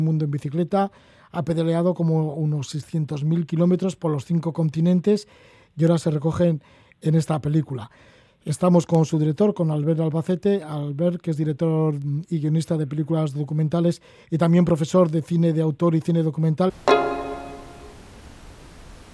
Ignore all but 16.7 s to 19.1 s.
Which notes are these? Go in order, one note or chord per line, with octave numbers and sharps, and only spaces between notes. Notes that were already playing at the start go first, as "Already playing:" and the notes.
C#3 F4 G#4